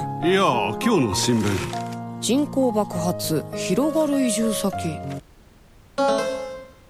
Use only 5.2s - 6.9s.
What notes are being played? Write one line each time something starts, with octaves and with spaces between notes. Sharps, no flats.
C#4
A3
C5